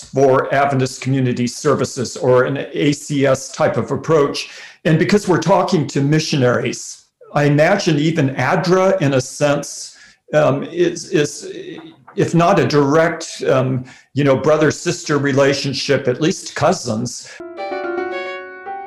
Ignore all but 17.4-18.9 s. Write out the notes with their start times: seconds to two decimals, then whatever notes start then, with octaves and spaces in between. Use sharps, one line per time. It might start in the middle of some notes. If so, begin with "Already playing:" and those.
Already playing: E4 F4
17.58 G4 D5
17.71 F#4
17.84 F4
17.97 F#4
18.12 C#5
18.66 G4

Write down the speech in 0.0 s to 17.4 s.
for Adventist Community Services or an ACS type of approach? And because we're talking to missionaries, I imagine even ADRA, in a sense, um, is is if not a direct, um, you know, brother sister relationship, at least cousins.